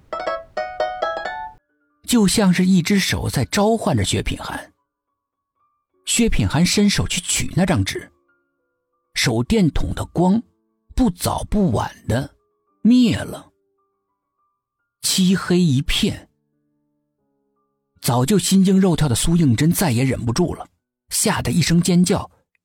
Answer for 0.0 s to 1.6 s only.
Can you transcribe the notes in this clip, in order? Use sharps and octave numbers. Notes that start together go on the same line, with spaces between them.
E5
F#5
C#5 E5
D#5 F#5
D#5 F#5
E5 G#5
G#5
F#5 A5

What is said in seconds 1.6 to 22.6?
就像是一只手在召唤着薛品涵。薛品涵伸手去取那张纸，手电筒的光不早不晚的灭了，漆黑一片。早就心惊肉跳的苏应真再也忍不住了，吓得一声尖叫，